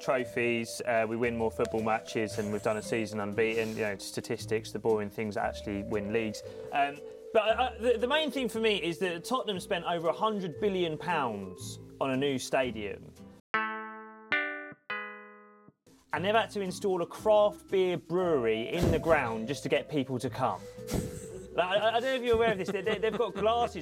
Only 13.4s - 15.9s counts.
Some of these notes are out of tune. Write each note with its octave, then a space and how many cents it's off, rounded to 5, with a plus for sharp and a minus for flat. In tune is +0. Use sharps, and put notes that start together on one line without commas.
A3 -15 E4 +0 A4 +0
D4 +10 G4 -20 F5 +30
G#3 +0 B4 +10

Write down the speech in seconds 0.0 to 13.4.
Trophies, uh, we win more football matches, and we've done a season unbeaten. You know, statistics, the boring things that actually win leagues. Um, but uh, the, the main thing for me is that Tottenham spent over 100 billion pounds on a new stadium.